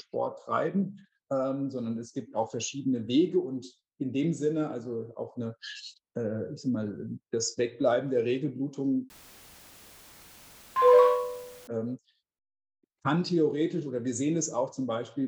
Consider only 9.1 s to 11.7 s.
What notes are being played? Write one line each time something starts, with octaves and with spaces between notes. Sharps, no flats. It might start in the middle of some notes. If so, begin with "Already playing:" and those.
C6
B4
B5
D5
C#6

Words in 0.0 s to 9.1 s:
Sporttreiben, ähm, sondern es gibt auch verschiedene Wege und in dem Sinne, also auch eine äh, ich sag mal, das Wegbleiben der Regelblutung